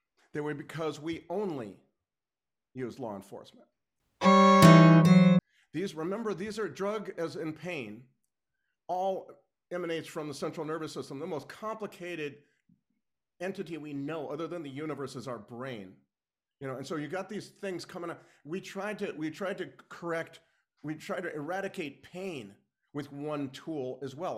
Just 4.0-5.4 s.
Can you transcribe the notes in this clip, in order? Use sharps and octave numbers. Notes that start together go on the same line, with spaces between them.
G3 C#5
E3 D#4
F#3 C5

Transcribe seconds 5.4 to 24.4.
These remember these are drug as in pain, all emanates from the central nervous system. The most complicated entity we know other than the universe is our brain. You know, and so you got these things coming up. We tried to we tried to correct, we tried to eradicate pain with one tool as well.